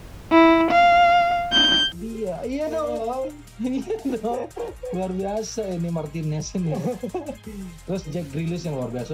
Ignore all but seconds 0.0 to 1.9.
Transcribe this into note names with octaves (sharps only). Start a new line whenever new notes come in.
E4
F5
G6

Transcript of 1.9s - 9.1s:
dia. Iya dong. Iya dong. Luar biasa ini Martinez ini. Terus Jack Grealish yang luar biasa